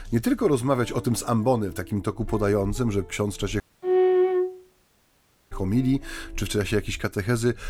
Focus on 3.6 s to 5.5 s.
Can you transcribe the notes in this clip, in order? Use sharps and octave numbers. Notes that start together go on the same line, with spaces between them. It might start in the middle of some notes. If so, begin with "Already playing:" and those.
F#4